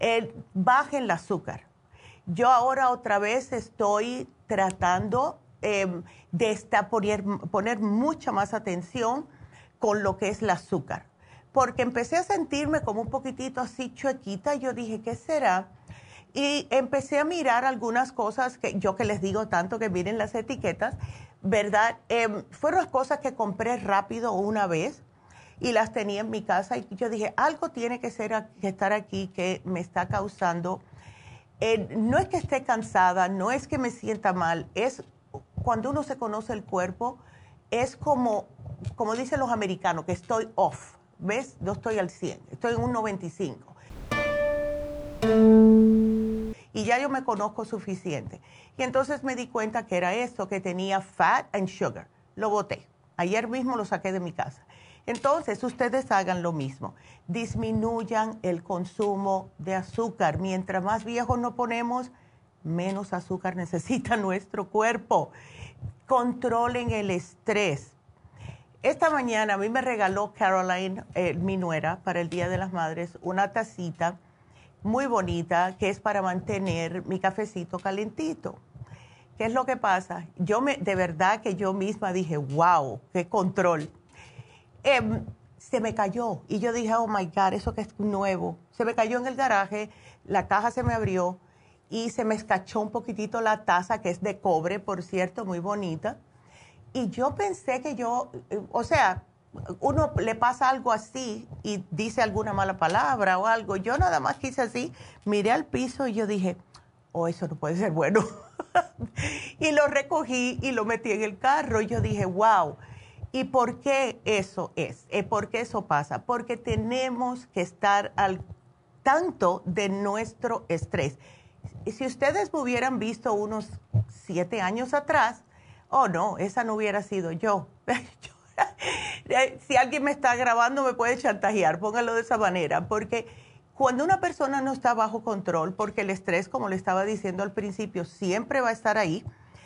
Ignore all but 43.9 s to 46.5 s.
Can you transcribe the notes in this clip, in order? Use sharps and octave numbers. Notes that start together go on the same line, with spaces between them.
D4
A3